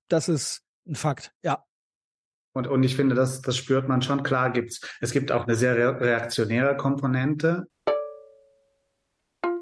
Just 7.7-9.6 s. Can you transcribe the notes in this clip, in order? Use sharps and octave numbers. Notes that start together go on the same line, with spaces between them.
A4 C#5 D5
F4